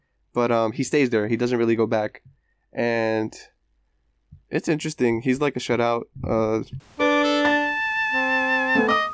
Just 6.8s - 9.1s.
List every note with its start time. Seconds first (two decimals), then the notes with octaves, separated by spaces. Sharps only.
7.00 D4 B4 D6
7.24 A4
7.45 A5 A6
8.12 C4
8.75 A3 B3
8.88 D#5 D6 D#6